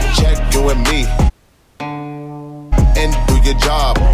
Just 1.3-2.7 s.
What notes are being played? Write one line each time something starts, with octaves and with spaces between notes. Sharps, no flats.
D3